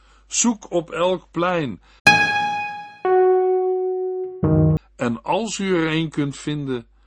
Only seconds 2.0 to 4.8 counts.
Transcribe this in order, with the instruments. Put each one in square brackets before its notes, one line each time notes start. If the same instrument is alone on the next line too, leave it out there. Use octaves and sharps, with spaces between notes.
[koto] G#5
[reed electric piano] F#4
C#2 F#2 D#3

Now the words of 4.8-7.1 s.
en als u er een kunt vinden,